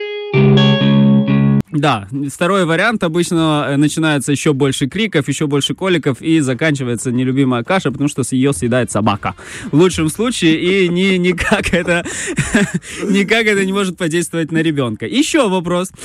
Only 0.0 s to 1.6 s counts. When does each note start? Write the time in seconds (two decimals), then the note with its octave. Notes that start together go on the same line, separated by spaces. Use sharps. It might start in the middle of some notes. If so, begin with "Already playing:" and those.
Already playing: G#4
0.34 C#3 G#3 G4
0.57 C#5
0.81 C#3 G#3
1.28 C#3 G#3